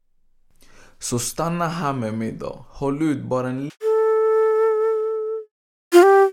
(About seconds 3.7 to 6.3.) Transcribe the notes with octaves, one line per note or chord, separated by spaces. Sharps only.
A4
F4
G4